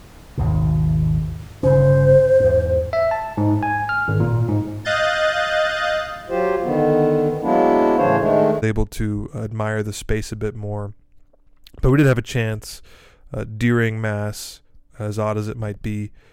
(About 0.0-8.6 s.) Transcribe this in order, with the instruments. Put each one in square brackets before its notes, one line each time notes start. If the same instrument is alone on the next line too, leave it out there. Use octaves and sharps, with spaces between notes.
[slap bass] G#1 D#2 B2
[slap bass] G1 C#3 C#4 [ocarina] C5
[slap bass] E2 G#2
[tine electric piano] E5
A5
G#2
G#5
F6
G#1
A#2
G#2
[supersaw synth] D#5 F5 F#6 G6 A6
[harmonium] F#3 F4 G4 C5
D3 D#3 B3
F#3 G#3 A#3 B3 D4 E4
A2 C#3 E3 D4 C5 C#5
D#3 G#3 A3 D4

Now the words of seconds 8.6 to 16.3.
able to admire the space a bit more. But we did have a chance uh, during Mass, as odd as it might be,